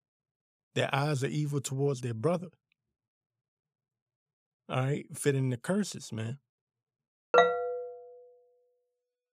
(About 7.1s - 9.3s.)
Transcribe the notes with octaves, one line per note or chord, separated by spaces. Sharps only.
B4 F5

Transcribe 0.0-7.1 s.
Their eyes are evil towards their brother. All right, fitting the curses, man.